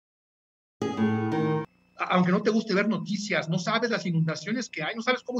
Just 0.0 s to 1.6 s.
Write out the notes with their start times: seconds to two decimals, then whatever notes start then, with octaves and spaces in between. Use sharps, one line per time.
0.82 G#4
0.97 A2
1.32 D#3